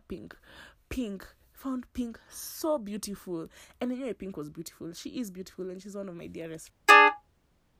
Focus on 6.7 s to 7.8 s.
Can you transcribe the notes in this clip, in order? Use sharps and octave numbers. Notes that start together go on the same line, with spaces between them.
D4 G#4